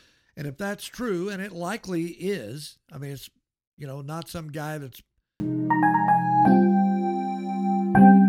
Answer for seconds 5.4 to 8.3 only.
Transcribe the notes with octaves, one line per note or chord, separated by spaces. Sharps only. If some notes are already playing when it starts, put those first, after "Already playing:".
Already playing: C3 F3 G#3 D#4
A#5
G#5
A#5
G#5
G3 C4 F4 G5
C#3 G3 C4 G5